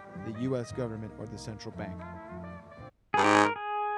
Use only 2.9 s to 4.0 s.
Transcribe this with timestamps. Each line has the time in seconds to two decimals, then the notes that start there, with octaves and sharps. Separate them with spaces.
3.14 G2 G#4
3.24 G#2 G4
3.34 G#4
3.45 A#4
3.56 G#4